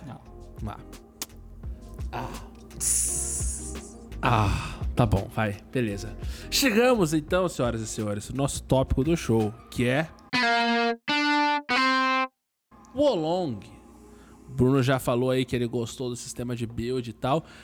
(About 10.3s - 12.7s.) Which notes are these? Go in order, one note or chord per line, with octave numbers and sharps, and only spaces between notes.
B3
A#3
D4
B3
C4